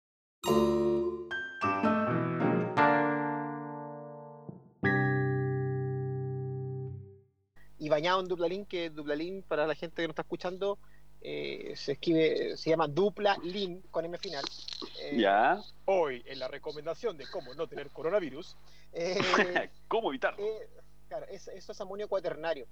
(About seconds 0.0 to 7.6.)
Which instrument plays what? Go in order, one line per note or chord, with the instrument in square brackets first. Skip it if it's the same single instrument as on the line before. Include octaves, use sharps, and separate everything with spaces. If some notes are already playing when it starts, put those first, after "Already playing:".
[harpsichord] D2 A#5 D#6 [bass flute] F4
[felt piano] G6
G2 D6 E7
A3 D#5 E6
B2 E3
B2 D#3 F3 F#3 G#3 A#3
[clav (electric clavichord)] D3 A#3 D4
[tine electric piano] G2 C3 G4 G#6 A#6 B6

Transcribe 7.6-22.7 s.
y bañado en Duplalín, que Duplalín, para la gente que no está escuchando, eh, se escribe, se llama Duplalín con M final. Eh, Ya. Hoy, en la recomendación de cómo no tener coronavirus, eh, ¿Cómo evitarlo? eh, claro, es- eso es amonio cuaternario.